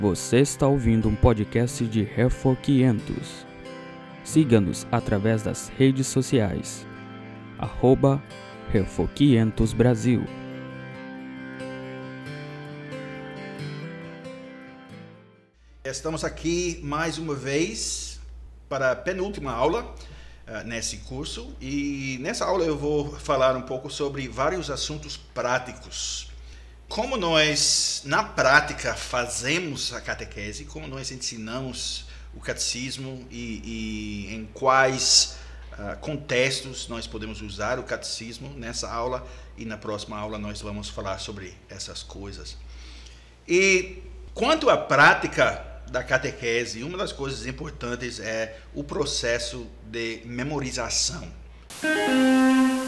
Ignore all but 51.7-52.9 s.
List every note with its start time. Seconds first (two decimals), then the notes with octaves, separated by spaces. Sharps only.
51.84 D#4
51.96 G#4
52.07 C4